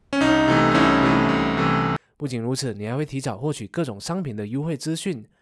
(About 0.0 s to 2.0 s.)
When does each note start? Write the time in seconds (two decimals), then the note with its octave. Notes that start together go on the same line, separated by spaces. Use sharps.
0.13 C#4
0.20 C2 D#4
0.48 C3 E3 A3
0.71 D#4
0.74 C2 C#4 E4
1.03 C3 E3 A3
1.29 C2
1.57 C3 E3 A3